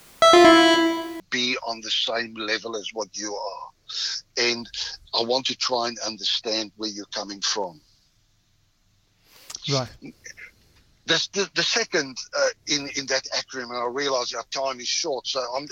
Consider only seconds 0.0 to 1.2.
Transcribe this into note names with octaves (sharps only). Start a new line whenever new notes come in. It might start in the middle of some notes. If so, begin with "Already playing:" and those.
E5
F4
E4